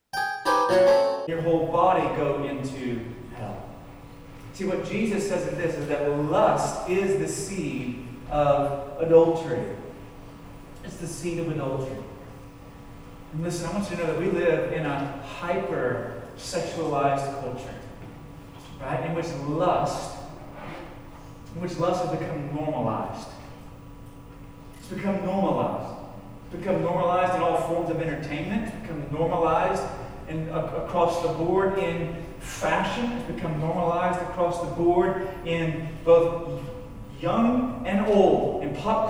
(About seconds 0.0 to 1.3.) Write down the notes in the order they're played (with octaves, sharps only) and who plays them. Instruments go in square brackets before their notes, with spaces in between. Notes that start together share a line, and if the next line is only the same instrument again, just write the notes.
[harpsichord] G#4 G5
D#4 G4 G#4 B4 C5
A#2 F#3 F#4 C#5 C#6
A3 C4 C#4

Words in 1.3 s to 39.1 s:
your whole body go into hell. See, what Jesus says in this is that lust is the seed of adultery. It's the seed of adultery. And listen, I want you to know that we live in a hyper sexualized culture, right? In which lust, in which lust has become normalized. It's become normalized. It's become normalized in all forms of entertainment. It's become normalized in, uh, across the board in fashion. It's become normalized across the board in both young and old, in pop